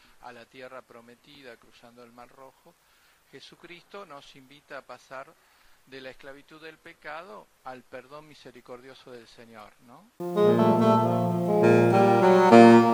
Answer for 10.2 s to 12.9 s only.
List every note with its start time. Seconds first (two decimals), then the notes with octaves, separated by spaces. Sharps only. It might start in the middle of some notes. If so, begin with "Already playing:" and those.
Already playing: F3
10.35 G#3
10.42 A#2
10.57 G3 A3
10.73 A#2
10.79 G3 A3
11.02 F3
11.32 F3
11.47 G#3
11.62 A#2
11.92 A#2 G3
12.21 F#3
12.51 A#2